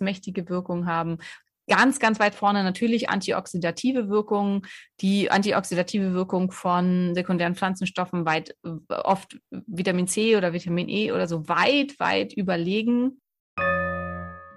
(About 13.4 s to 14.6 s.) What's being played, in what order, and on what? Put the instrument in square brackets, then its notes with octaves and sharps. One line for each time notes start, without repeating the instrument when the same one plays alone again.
[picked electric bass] F2 [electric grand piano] C#5 D#7 [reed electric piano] D#6 A6